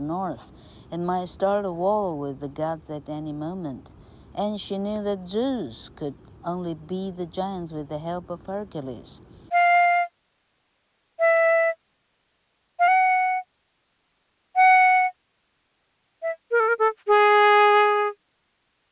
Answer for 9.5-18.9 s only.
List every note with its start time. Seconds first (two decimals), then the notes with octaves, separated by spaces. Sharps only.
9.52 F5
11.19 E5
12.79 F5
12.88 F#5
14.56 F#5
16.22 E5
16.51 A#4
16.60 A4
16.68 A#4
16.79 A4
17.07 G#4